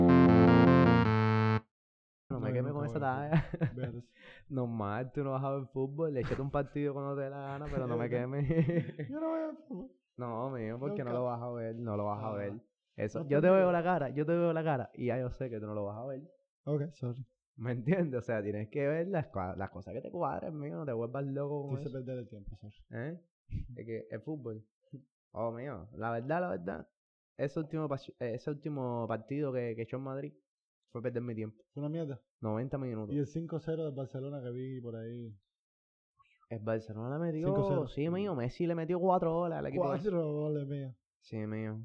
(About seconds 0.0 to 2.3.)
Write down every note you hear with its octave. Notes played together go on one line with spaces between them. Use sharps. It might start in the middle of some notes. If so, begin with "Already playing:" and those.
Already playing: F2
C3
A2
A#2
C3
A#2
A2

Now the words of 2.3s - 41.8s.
No, No, me quemes con esa talla. Normal, tú no vas a ver fútbol. Échate un partido cuando te dé la gana, pero no me quemes. Yo no voy a ver fútbol. no, mío, porque no lo vas a ver. No lo vas a Ah. ver. Eso, No yo te te veo la cara, yo te veo la cara y ya yo sé que tú no lo vas a ver. Ok, sorry. ¿Me entiendes? O sea, tienes que ver las, cosas que te cuadren, mío. No te vuelvas loco con eso. perder el tiempo, sorry. ¿Eh? Es que el fútbol. Oh, mío. La verdad, la verdad. Ese último, eh, ese último partido que, que echó en Madrid fue perder mi tiempo. Fue una mierda. 90 minutos. Y el 5-0 del Barcelona que vi por ahí. El Barcelona le metió. 5-0. Sí, mío. Messi le metió cuatro goles al equipo. ese. Cuatro goles míos. Sí, mío.